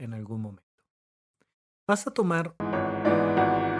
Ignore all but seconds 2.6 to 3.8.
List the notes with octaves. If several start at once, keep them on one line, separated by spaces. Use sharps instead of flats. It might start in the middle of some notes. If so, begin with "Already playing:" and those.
Already playing: G#1 G#2 E3 G#3 B3
G#1 C#5
G#2 E3 G#3 B3 D5
G#1 F#4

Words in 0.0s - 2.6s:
en algún momento. Vas a tomar